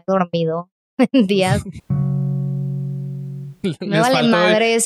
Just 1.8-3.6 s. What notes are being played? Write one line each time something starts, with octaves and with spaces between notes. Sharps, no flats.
C#3 F#3